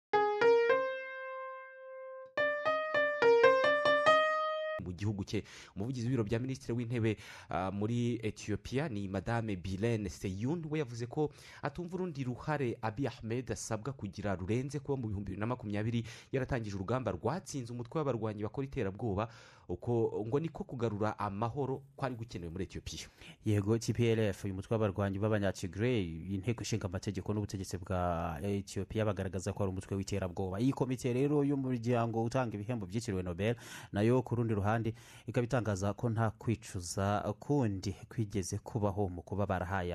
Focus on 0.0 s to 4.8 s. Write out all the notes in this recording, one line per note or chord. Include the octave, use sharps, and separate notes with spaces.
G#4
A#4
C5
D5
D#5
D5
A#4
C5
D5
D5
D#5